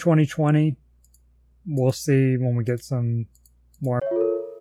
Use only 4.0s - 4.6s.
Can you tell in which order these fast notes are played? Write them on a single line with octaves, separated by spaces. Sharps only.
C#5 E5 F4 A4 A#4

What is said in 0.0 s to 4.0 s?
2020. We'll see when we get some more